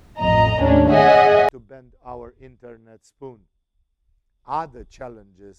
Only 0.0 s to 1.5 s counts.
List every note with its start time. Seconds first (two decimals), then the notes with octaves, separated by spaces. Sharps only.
0.20 A1 F2 D#5 A#5
0.59 D#2 A2 C#4 D4
0.90 G#4 C#5 D#5 E5 F#5 G#5